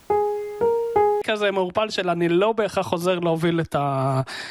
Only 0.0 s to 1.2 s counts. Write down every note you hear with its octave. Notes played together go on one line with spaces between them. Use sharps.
G#4
A#4
G#4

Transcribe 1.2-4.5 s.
כזה מעורפל של אני לא בהכרח חוזר להוביל את, ה,